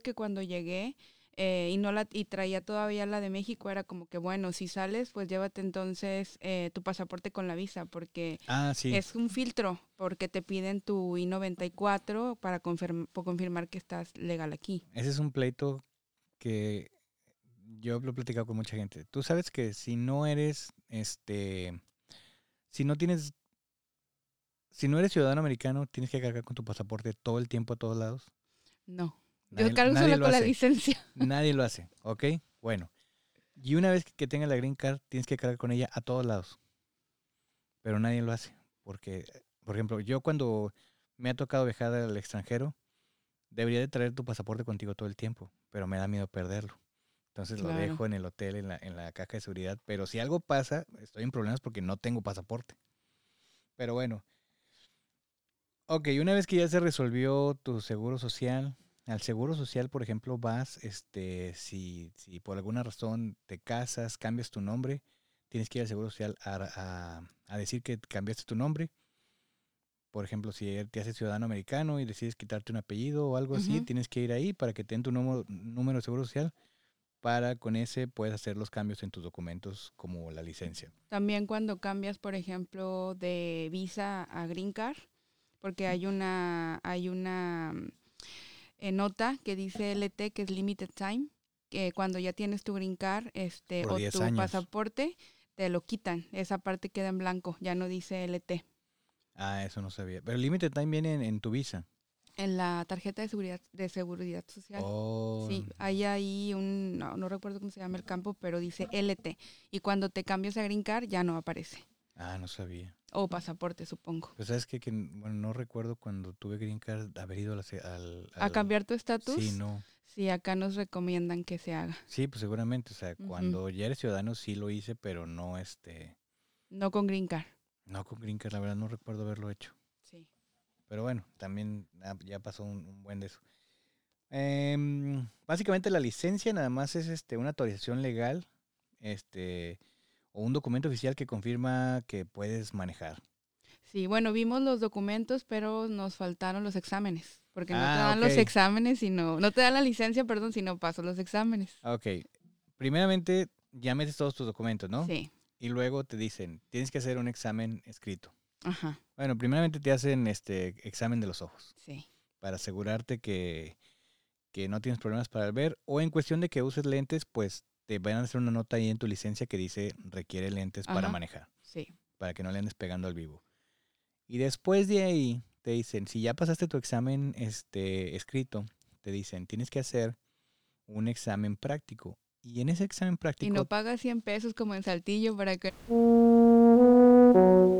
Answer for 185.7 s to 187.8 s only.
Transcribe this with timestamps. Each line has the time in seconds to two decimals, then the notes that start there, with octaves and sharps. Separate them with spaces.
185.91 A#3
186.76 B3
187.34 F#3